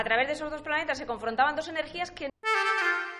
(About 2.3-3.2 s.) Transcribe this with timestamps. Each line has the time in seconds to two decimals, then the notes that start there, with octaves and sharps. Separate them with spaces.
2.45 A4
2.55 G4
2.64 A4
2.77 G4
2.81 F4